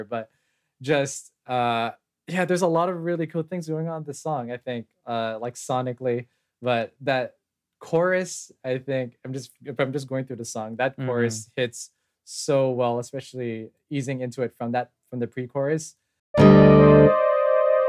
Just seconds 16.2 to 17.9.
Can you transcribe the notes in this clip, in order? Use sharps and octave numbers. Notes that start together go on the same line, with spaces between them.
D5
D2 D3 G3 D#5
D5
D#5
C5
D5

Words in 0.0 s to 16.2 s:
But just uh yeah, there's a lot of really cool things going on in this song, I think, uh like sonically, but that chorus, I think I'm just if I'm just going through the song, that Mhm. chorus hits so well, especially easing into it from that from the pre-chorus.